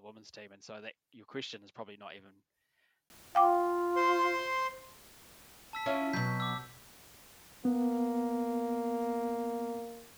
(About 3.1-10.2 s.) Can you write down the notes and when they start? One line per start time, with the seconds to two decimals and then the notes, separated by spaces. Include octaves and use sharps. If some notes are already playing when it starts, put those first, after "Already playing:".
3.35 F4 F5 G5 D6
3.96 C5 C6
5.73 A5 E6 B6
5.86 C#4 E4 F4
6.13 B2 F#3 G6 B6
6.40 D6 E6
7.65 A#3 B3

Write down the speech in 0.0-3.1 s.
women's team, and so that your question is probably not even